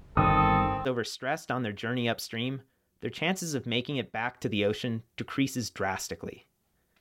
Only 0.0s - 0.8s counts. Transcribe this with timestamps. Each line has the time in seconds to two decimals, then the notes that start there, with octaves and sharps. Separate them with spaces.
0.17 G1 D#3 C4 A4 D#6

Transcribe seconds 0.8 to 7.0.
overstressed on their journey upstream, their chances of making it back to the ocean decreases drastically.